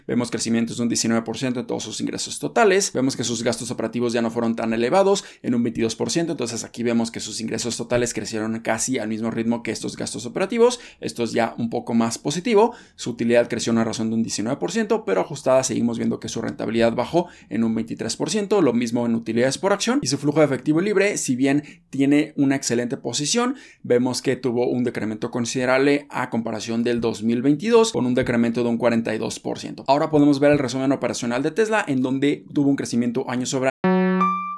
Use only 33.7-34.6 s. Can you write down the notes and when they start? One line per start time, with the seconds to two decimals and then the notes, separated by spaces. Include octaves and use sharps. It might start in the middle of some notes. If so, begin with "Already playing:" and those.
33.84 F#3
34.21 D6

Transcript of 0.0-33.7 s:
Vemos crecimientos de un 19% en todos sus ingresos totales, vemos que sus gastos operativos ya no fueron tan elevados en un 22%, entonces aquí vemos que sus ingresos totales crecieron casi al mismo ritmo que estos gastos operativos, esto es ya un poco más positivo, su utilidad creció a una razón de un 19%, pero ajustada seguimos viendo que su rentabilidad bajó en un 23%, lo mismo en utilidades por acción. Y su flujo de efectivo libre, si bien tiene una excelente posición, vemos que tuvo un decremento considerable a comparación del 2022 con un decremento de un 42%. Ahora podemos ver el resumen operacional de Tesla en donde tuvo un crecimiento año sobre